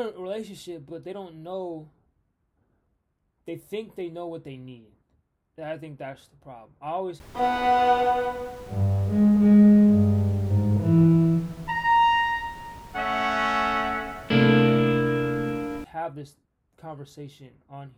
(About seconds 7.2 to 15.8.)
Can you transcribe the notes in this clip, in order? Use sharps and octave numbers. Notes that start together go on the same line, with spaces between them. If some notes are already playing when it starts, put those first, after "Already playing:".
B3 F#5
G2
G#3
G#3
G2
G#2
E3
A#5
A3 C#4 E5 F#5
C3 A3 A#3 D4 E4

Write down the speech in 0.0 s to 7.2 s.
a relationship, but they don't know. They think they know what they need. I think that's the problem. I always